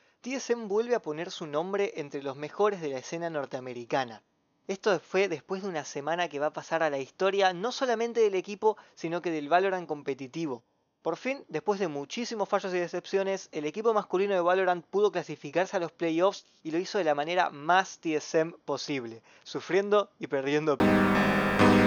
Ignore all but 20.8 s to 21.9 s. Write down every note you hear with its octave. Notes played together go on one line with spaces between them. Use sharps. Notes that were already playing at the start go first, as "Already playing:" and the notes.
Already playing: G#1 G#2 G3 B3 D#4
G#1
G#2 G3 B3 D#4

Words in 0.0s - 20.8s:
TSM vuelve a poner su nombre entre los mejores de la escena norteamericana. Esto fue después de una semana que va a pasar a la historia no solamente del equipo, sino que del Valorant competitivo. Por fin, después de muchísimos fallos y decepciones, el equipo masculino de Valorant pudo clasificarse a los playoffs y lo hizo de la manera más TSM posible, sufriendo y perdiendo